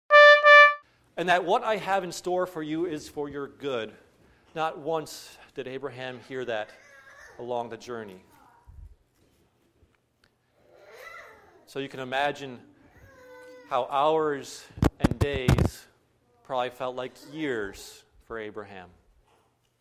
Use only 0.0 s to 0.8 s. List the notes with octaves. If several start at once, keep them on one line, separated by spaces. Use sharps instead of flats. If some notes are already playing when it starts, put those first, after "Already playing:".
D5
D5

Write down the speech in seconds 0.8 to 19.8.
and that what I have in store for you is for your good. Not once did Abraham hear that along the journey. So you can imagine how hours and days probably felt like years for Abraham.